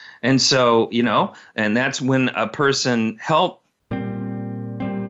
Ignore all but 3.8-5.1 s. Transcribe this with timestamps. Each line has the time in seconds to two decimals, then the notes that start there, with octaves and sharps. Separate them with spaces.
3.91 A#2 G3 C4
4.80 A#2 G3 C4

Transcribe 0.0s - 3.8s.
And so, you know, and that's when a person help